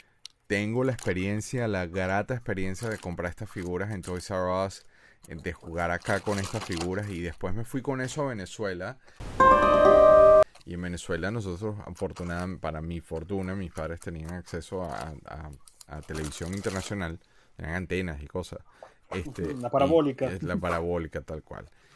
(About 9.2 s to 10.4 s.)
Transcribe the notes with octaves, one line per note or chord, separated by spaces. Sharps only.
C5
D5
D#5
D#5
G4